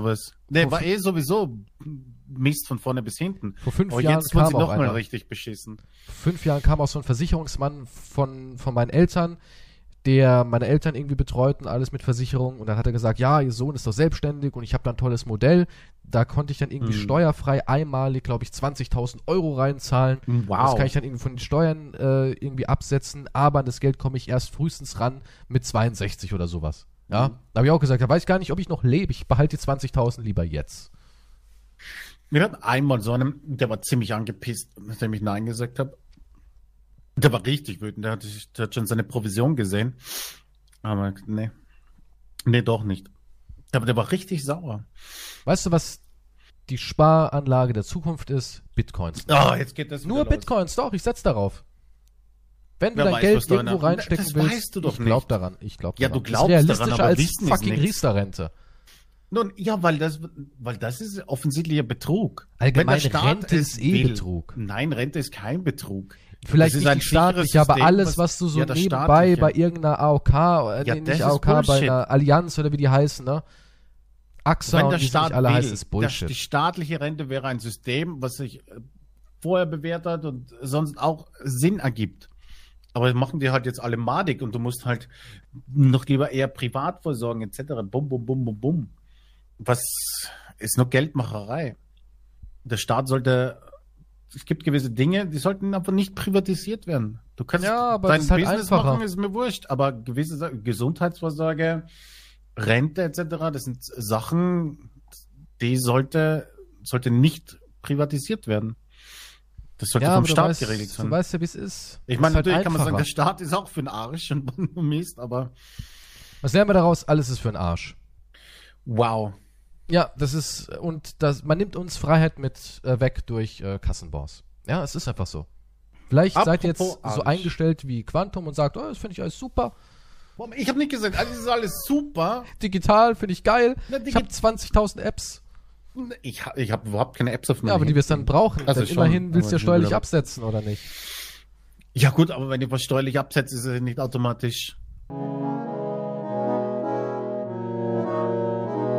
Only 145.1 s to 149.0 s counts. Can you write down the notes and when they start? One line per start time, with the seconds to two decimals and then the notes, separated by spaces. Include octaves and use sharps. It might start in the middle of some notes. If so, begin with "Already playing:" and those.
Already playing: C#3 E3
145.19 G#3 B3
145.40 A#3 C#4
145.60 C#3 E3 G#3
146.21 B2 G#3 D#4
146.32 C#4
146.45 B3 D#4
146.81 B2 G#3 C#4 E4
147.43 A#2 F#3
147.94 E4
148.03 A#2 F#3 D#4 F#4
148.64 B2 G#3 E4
148.74 D#4